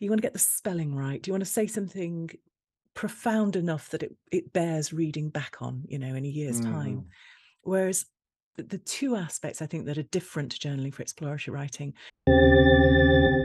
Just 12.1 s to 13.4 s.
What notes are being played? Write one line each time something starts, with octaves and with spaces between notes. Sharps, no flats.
D#2 C#3 C4 G4 A6